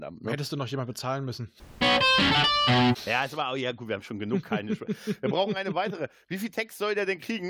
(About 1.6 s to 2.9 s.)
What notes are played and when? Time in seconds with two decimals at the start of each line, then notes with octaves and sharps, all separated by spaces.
1.82 B3 C#5
2.01 C5
2.18 G3 C#4
2.31 A4 F#5
2.44 D5
2.68 B2